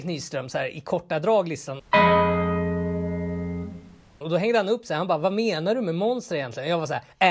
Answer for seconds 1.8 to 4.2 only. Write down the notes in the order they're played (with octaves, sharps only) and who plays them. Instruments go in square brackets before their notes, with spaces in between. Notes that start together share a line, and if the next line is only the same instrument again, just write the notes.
[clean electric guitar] F2 G#3 D#5 B5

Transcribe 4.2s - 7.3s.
och då hängde han upp sig. Han bara, vad menar du med monster egentligen? Och jag var så här,